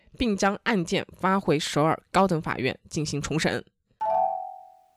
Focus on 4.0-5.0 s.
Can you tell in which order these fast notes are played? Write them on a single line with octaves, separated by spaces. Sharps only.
A5 E5 F#5 G5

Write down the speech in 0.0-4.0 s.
并将案件发回首尔高等法院进行重审。